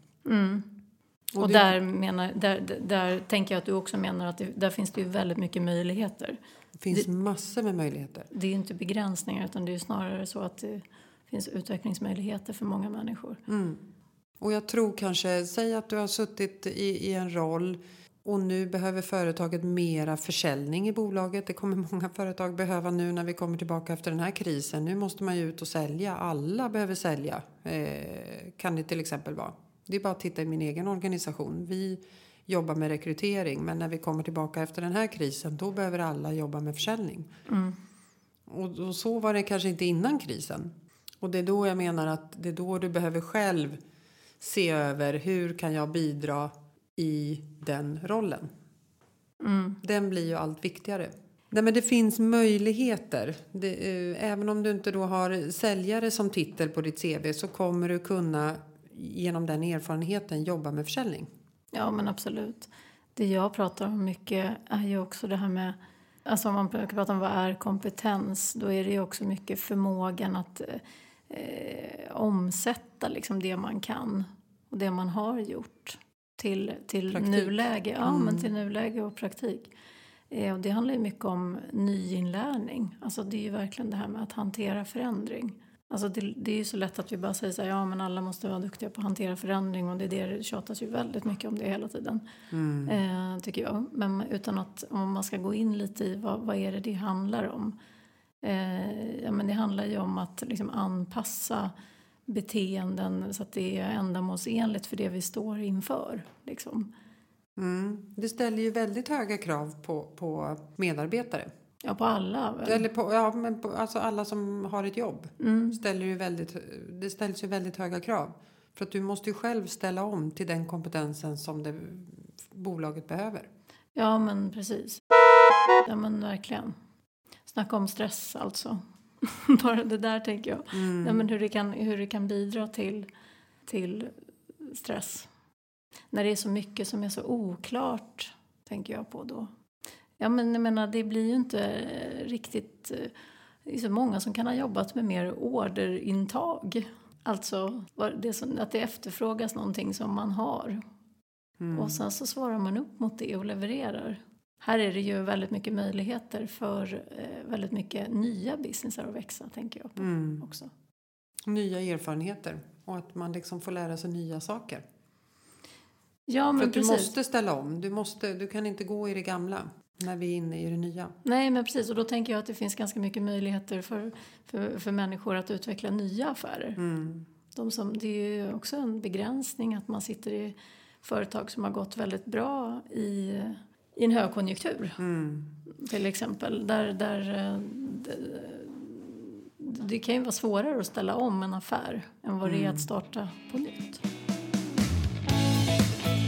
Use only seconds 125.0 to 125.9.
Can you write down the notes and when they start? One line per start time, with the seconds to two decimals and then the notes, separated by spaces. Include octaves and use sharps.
125.11 A#4 B4 E5
125.50 G#5 C6
125.68 F#4 B4 A#5